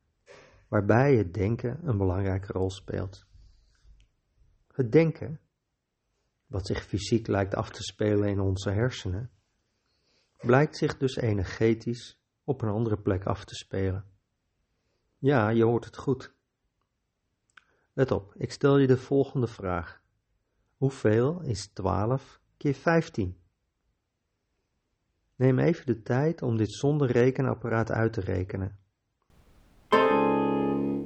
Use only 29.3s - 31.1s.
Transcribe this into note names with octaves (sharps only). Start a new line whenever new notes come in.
C3 D#4 G#4 A4 C5 D5 C6
C#2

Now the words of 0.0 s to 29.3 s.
waarbij het denken een belangrijke rol speelt. Het denken, wat zich fysiek lijkt af te spelen in onze hersenen, blijkt zich dus energetisch op een andere plek af te spelen. Ja, je hoort het goed. Let op, ik stel je de volgende vraag. Hoeveel is 12 keer 15? Neem even de tijd om dit zonder rekenapparaat uit te rekenen.